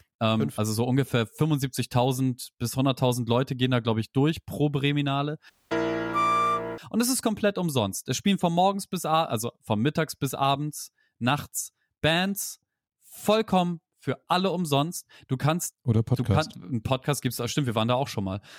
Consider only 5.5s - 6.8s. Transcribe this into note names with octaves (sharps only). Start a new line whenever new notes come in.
A#1 E4 A#4
D6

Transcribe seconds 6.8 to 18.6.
Und es ist komplett umsonst. Es spielen von morgens bis, also von mittags bis abends, nachts Bands, vollkommen für alle umsonst. Du kannst, oder Podcast. Du kannst, ein Podcast gibt's, stimmt, wir waren da auch schon mal.